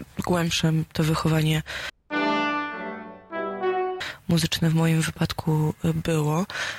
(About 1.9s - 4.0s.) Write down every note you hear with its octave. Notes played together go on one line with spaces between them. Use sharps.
G2 E3 A3 D4
G2 F#3 A3
B2 G3 B3 E4
F#4